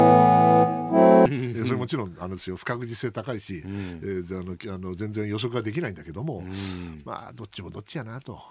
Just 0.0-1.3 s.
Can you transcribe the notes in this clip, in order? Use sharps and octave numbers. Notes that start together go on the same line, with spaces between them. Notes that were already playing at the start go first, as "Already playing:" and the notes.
Already playing: A2 E3 B3
F#3 A3 C4 E4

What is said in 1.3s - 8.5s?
うん、それもちろん、あの不確実性高いし、うん、えー、あのあの全然予測ができないんだけども、うん、まあ、どっちもどっちやなと。